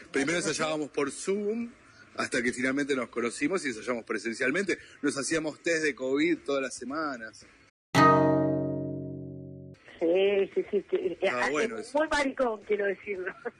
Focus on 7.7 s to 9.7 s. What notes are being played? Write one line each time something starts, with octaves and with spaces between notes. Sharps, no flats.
F#2 C#3 D#4